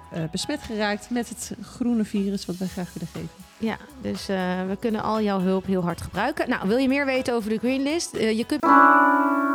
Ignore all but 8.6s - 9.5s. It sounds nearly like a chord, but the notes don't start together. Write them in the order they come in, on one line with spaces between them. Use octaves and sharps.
E4 C#4 D4